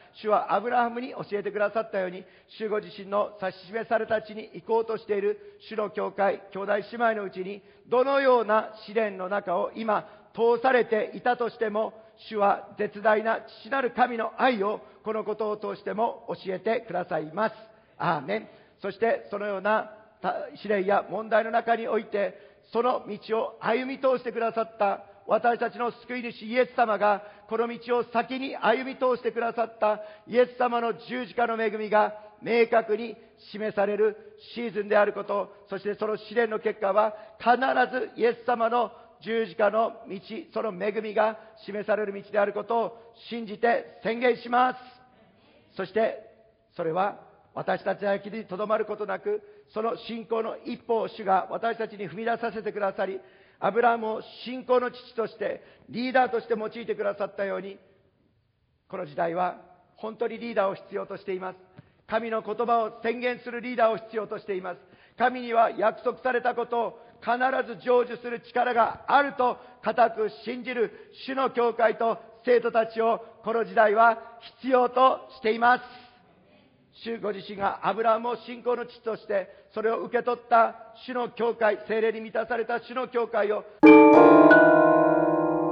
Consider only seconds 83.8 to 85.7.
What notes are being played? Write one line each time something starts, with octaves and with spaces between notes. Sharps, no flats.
D4 D#4 A4 D7
D#3 E3 F4
F#6